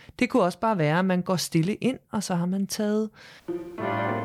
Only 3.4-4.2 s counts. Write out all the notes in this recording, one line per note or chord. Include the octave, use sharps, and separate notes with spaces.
F3
A2 G3 A3 D4 F4
C4
A#3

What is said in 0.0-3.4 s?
Det kunne også bare være, at man går stille ind, og så har man taget,